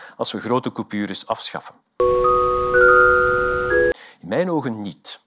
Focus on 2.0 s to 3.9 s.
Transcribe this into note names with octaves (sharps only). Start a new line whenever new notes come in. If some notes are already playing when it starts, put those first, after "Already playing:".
Already playing: F#4 B4 C#6
D#6
F#4 B4 F#6
F6
D#6
F6
F4 G#4 B4 G#6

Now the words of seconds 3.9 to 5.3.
In mijn ogen niet.